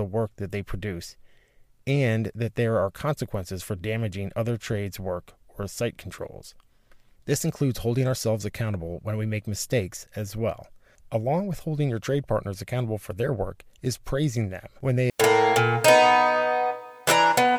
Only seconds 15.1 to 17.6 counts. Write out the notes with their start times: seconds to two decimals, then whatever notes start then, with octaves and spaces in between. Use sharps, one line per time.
15.20 A2 A#3
15.56 A#2
15.84 B3 D#4
17.07 E3 D4 E5 A#5
17.37 B3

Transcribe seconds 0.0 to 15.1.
work that they produce and that there are consequences for damaging other trades' work or site controls. This includes holding ourselves accountable when we make mistakes as well. Along with holding your trade partners accountable for their work is praising them when they